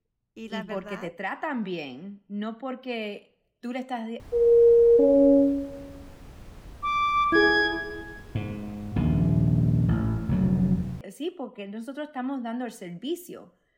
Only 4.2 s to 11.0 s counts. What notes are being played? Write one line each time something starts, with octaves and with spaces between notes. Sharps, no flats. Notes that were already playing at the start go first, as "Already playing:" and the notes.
A#4
C#4
D6
E4 G#4 G#6
G#2
D#1 A#1 C3
A1
F1 D2 F#3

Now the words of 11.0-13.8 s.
Sí, porque nosotros estamos dando el servicio.